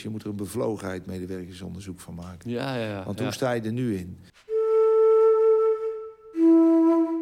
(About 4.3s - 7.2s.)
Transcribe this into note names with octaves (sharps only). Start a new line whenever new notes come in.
A4
E4